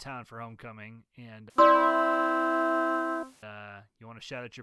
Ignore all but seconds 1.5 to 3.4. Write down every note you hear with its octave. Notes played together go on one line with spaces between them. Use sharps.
C4 E4 D5 C6 E6